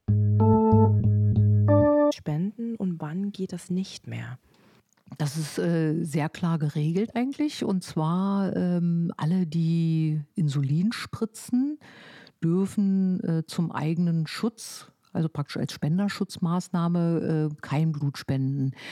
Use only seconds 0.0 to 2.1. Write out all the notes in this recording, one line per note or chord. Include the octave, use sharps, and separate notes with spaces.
G#2
A3
G#2
G#2
G#2
D4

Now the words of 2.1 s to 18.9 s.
spenden und wann geht das nicht mehr? Das ist äh, sehr klar geregelt eigentlich. Und zwar ähm, alle, die Insulin spritzen, dürfen äh, zum eigenen Schutz also praktisch als Spenderschutzmaßnahme äh, kein Blut spenden.